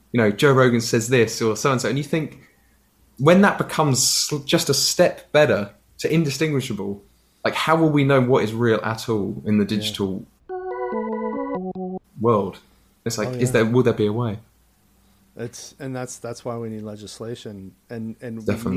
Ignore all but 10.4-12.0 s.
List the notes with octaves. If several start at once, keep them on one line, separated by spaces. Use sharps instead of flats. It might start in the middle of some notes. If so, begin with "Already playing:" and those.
F#4
B4
A3
B4
C#4
F#3
F#3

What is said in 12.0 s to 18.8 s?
world? It's like, Oh, is there will there be a way? It's and that's that's why we need legislation and and Definitely.